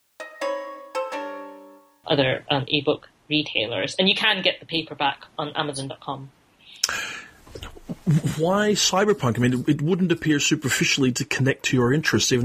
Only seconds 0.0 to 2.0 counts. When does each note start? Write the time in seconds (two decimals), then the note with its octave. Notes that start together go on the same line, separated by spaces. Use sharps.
0.20 D#5
0.41 C4 D#4 C#5 B5
0.95 A4 C5
1.12 G3 D4 A#4 C#5